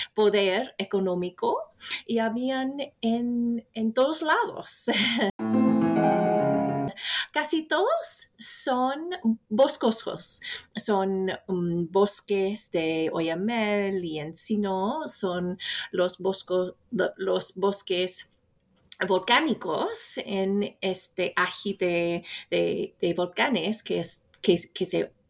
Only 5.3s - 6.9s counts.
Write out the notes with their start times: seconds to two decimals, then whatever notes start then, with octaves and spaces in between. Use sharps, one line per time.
5.39 A2
5.53 C4
5.67 E3
5.81 E3
5.96 G#3 F#5
6.03 G5
6.11 F3 F#5
6.25 G#3
6.39 C#3
6.53 C#3
6.68 C#3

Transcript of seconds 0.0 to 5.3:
poder económico, y habían en, todos lados.